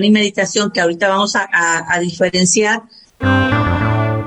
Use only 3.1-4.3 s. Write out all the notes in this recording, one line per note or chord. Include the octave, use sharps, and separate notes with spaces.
G2 C4
A2 D4
F2
A2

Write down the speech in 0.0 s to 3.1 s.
y meditación que ahorita vamos a, diferenciar